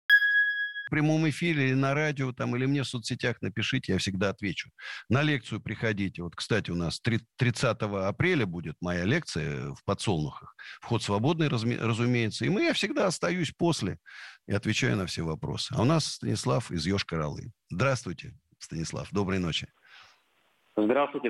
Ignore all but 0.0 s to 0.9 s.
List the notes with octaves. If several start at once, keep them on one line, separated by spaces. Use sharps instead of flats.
G#6